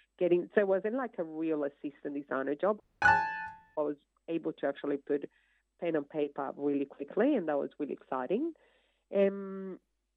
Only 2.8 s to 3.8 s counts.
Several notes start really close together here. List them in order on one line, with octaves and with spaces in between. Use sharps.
G#5 F#6 A5